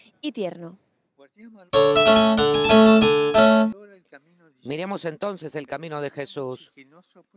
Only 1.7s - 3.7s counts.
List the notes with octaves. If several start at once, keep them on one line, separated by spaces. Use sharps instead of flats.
D3 C#5
E5
A3 C#4
G#5
D3 F#5
G#5
A5
A3 C#4 G#5
A5
D3 G#5
A3 C#4